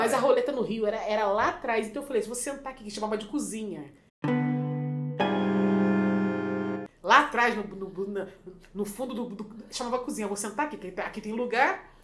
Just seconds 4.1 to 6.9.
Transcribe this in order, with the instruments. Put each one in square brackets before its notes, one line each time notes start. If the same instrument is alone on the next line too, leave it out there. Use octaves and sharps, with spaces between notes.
[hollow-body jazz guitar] D3 B3
[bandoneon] G#2 C3 F4 [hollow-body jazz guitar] G3 G4 G#5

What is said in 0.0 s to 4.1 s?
Mas a roleta no Rio era, era lá atrás. Então eu falei, se você sentar aqui, que chamava de cozinha.